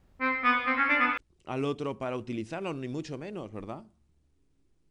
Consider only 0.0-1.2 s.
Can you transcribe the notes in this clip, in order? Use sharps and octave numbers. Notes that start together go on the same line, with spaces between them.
C4
B3
C4
C#4
D4
B3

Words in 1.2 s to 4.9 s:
al otro para utilizarlo, ni mucho menos, ¿verdad?